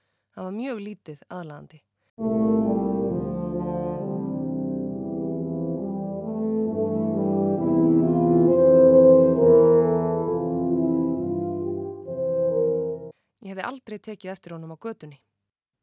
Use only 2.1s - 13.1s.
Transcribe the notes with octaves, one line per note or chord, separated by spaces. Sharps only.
C2 A#2 A3
G3
D2 D3 F3
F3
D2 C3 E3 G3
G3
E2 C3 E3
F3
F2 E3 G3
A3
G2 E3 A3
G3
E2 C3 E3 E4
F4
F2 C3 E3 C5
C5
E2 E3 A#4
A4
F2 C3 E3 F4
E4
G2 E3 F4
G4
F2 C3 E3 C5
A#4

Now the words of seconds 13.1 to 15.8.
Ég hefði aldrei tekið eftir honum á götunni.